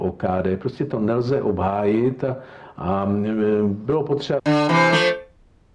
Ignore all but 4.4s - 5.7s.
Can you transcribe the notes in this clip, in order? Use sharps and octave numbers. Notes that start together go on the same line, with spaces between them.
D3
C3 E3
F3 A3